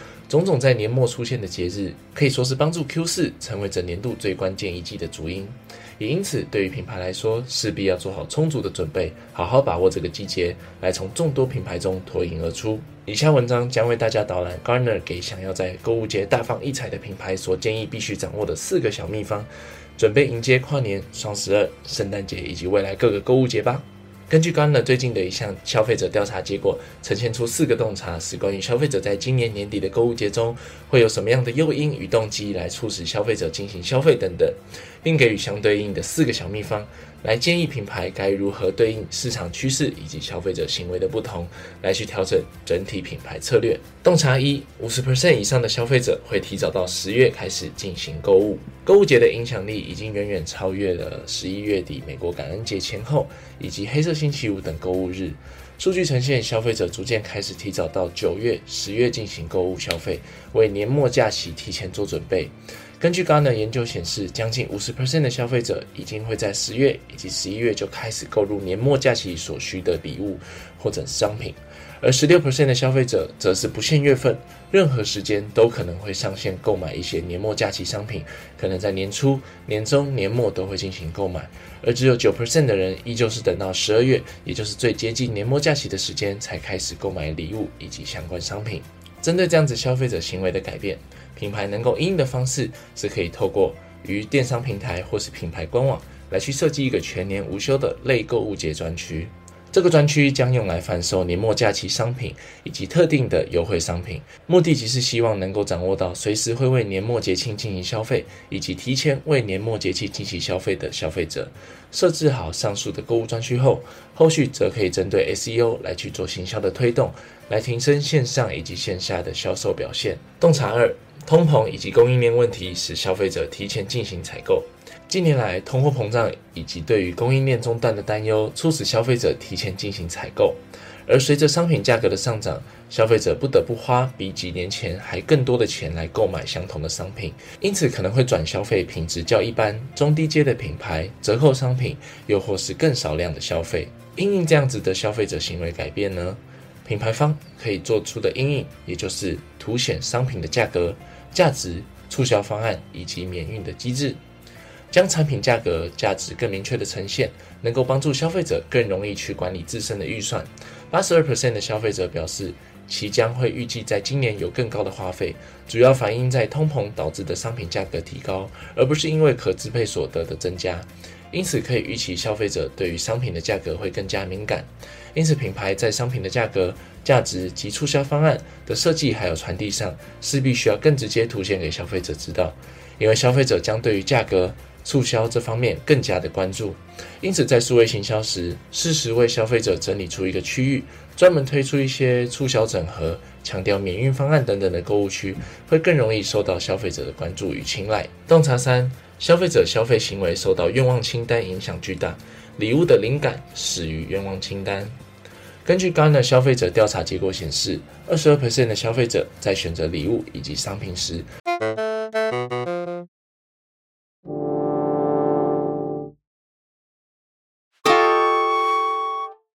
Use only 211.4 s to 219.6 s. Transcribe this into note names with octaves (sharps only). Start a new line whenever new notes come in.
F4
A2
A3
A3
B2
B2
F3
F3
A1 D3 F3 F4 G4
F4 G4 A4 D#5 C#6 D#6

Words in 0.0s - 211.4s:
种种在年末出现的节日，可以说是帮助 Q 四成为整年度最关键一季的主因。也因此，对于品牌来说，势必要做好充足的准备，好好把握这个季节，来从众多品牌中脱颖而出。以下文章将为大家导览 Garner 给想要在购物节大放异彩的品牌所建议必须掌握的四个小秘方，准备迎接跨年、双十二、圣诞节以及未来各个购物节吧。根据高乐最近的一项消费者调查结果，呈现出四个洞察，是关于消费者在今年年底的购物节中会有什么样的诱因与动机来促使消费者进行消费等等，并给予相对应的四个小秘方。来建议品牌该如何对应市场趋势以及消费者行为的不同，来去调整整体品牌策略。洞察一：五十 percent 以上的消费者会提早到十月开始进行购物。购物节的影响力已经远远超越了十一月底美国感恩节前后以及黑色星期五等购物日。数据呈现，消费者逐渐开始提早到九月、十月进行购物消费，为年末假期提前做准备。根据 g a r n e r 研究显示，将近五十 percent 的消费者已经会在十月以及十一月就开始购入年末假期所需的礼物 或者商品，而十六 percent 的消费者则是不限月份，任何时间都可能会上线购买一些年末假期商品，可能在年初、年中、年末都会进行购买，而只有九 percent 的人依旧是等到十二月，也就是最接近年末假期的时间才开始购买礼物以及相关商品。针对这样子消费者行为的改变。品牌能够应用的方式是可以透过于电商平台或是品牌官网来去设计一个全年无休的类购物节专区。这个专区将用来贩售年末假期商品以及特定的优惠商品，目的即是希望能够掌握到随时会为年末节庆进行消费以及提前为年末节庆进行消费的消费者。设置好上述的购物专区后，后续则可以针对 SEO 来去做行销的推动，来提升线上以及线下的销售表现。洞察二。通膨以及供应链问题使消费者提前进行采购。近年来，通货膨胀以及对于供应链中断的担忧，促使消费者提前进行采购。而随着商品价格的上涨，消费者不得不花比几年前还更多的钱来购买相同的商品，因此可能会转消费品质较一般、中低阶的品牌折扣商品，又或是更少量的消费。因应这样子的消费者行为改变呢？品牌方可以做出的阴影，也就是凸显商品的价格、价值、促销方案以及免运的机制，将产品价格、价值更明确的呈现，能够帮助消费者更容易去管理自身的预算。八十二 percent 的消费者表示，其将会预计在今年有更高的花费，主要反映在通膨导致的商品价格提高，而不是因为可支配所得的增加。因此，可以预期消费者对于商品的价格会更加敏感。因此，品牌在商品的价格、价值及促销方案的设计还有传递上，势必需要更直接凸显给消费者知道。因为消费者将对于价格、促销这方面更加的关注。因此，在数位行销时，适时为消费者整理出一个区域，专门推出一些促销整合、强调免运方案等等的购物区，会更容易受到消费者的关注与青睐。洞察三。消费者消费行为受到愿望清单影响巨大，礼物的灵感始于愿望清单。根据 Gartner 消费者调查结果显示，二十二 percent 的消费者在选择礼物以及商品时，